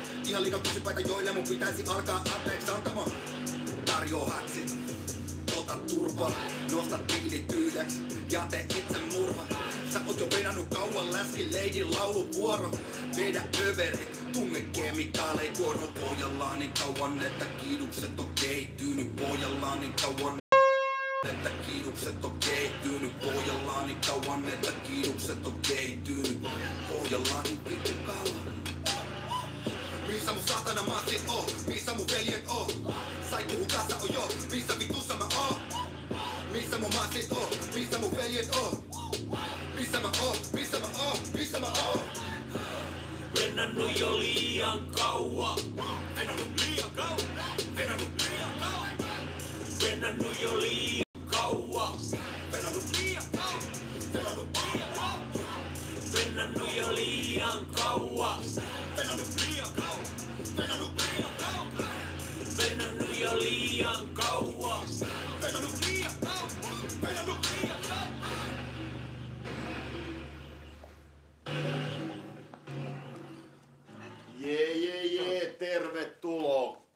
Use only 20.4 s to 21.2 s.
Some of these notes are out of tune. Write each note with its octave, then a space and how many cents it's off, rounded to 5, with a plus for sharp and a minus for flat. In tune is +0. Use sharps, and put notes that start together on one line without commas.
C5 +40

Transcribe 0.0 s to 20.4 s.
Ihan liikaa kysypäitä joille mun pitäisi alkaa anteeksi antamaan. Tarjoa hatsit, ota turpaa Nosta tiilit ylös ja tee itse murha. Sä oot jo vedannut kauan läski lady lauluvuoro. Vedä överi, tunne kemikaalei kuorma Pojallaan niin kauan, että kiidukset on kehittynyt Pojallaan niin kauan,